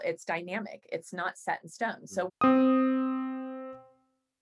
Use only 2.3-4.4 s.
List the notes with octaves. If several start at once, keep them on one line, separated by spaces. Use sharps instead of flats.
C4 D#6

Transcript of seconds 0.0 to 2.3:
It's dynamic. It's not set in stone. So mm.